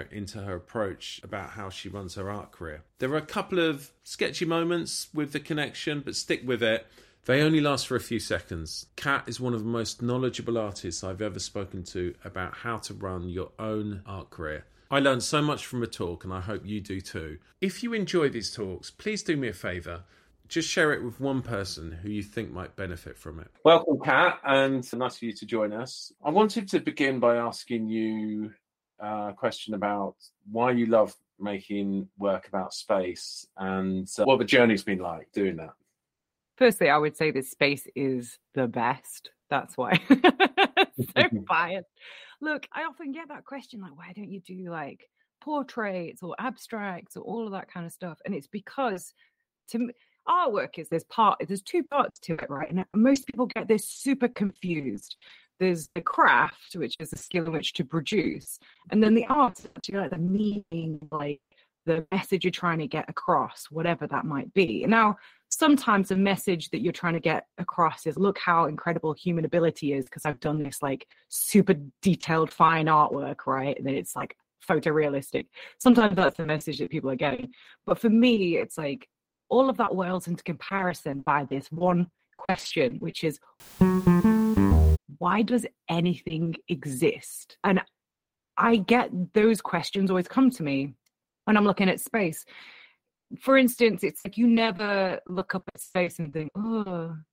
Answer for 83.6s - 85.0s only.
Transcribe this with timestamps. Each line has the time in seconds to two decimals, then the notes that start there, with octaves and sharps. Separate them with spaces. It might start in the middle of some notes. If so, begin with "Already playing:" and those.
83.81 F#3
84.07 F3
84.24 A3
84.57 G2
84.71 D#2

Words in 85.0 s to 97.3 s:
why does anything exist? And I get those questions always come to me when I'm looking at space for instance, it's like you never look up at space and think, oh,